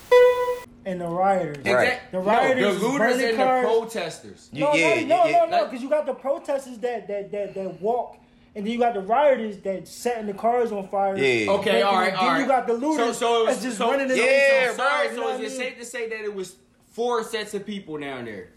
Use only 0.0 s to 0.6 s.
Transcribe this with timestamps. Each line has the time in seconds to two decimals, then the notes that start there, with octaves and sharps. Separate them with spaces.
0.12 B4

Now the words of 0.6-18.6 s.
and the rioters. Right. Exact- The No, rioters the looters and cars. the protesters. No, yeah, no, yeah, no, yeah. no, no, because you got the protesters that that that that walk, and then you got the rioters that setting the cars on fire. Yeah. Okay, Then- all right, then all right. you got the looters So, so, it was- that's just so, running in Yeah, the so, sorry, you so what is I it mean? safe to say that it was four sets of people down there?